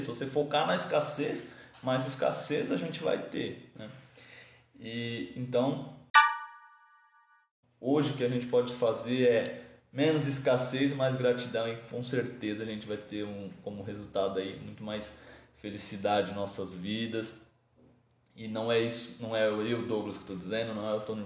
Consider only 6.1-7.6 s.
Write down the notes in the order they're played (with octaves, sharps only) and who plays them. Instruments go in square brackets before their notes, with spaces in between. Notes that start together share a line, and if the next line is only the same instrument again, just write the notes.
[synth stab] A5 A#5 D6 F#6 G#6 A#6